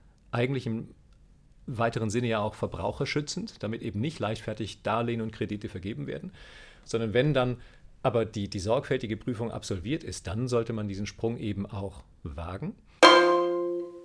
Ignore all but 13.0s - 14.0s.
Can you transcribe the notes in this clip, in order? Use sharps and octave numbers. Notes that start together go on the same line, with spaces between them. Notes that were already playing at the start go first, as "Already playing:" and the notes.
F3 C6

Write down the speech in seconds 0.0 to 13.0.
eigentlich im weiteren Sinne ja auch verbraucherschützend, damit eben nicht leichtfertig Darlehen und Kredite vergeben werden, sondern wenn dann aber die, die sorgfältige Prüfung absolviert ist, dann sollte man diesen Sprung eben auch wagen.